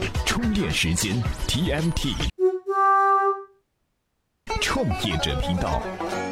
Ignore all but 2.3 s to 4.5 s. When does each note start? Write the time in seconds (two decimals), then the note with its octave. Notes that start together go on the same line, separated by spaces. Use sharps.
2.39 F#4
2.67 G4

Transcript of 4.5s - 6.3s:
创业者频道。